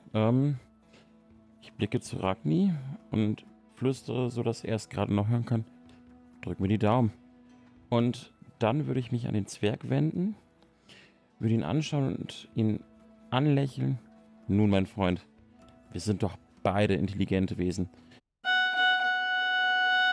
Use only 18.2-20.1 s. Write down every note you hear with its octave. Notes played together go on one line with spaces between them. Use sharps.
F#5
F#5
F#5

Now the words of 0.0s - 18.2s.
Ähm, ich blicke zu Ragni und flüstere, sodass er es gerade noch hören kann. Drück mir die Daumen. Und dann würde ich mich an den Zwerg wenden, würde ihn anschauen und ihn anlächeln. Nun, mein Freund, wir sind doch beide intelligente Wesen.